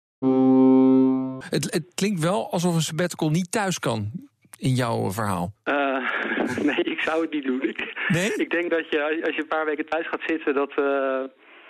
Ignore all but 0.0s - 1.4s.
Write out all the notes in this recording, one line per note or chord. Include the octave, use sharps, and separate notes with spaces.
C3